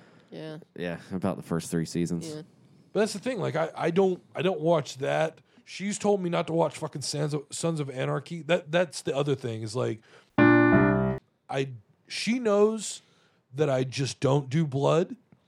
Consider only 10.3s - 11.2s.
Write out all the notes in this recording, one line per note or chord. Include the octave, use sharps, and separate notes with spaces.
A#2 D4
C2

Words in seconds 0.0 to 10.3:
Yeah. Yeah, about the first 3 seasons. Yeah. But that's the thing. Like I, I don't I don't watch that. She's told me not to watch fucking Sons of, Sons of Anarchy. That that's the other thing is like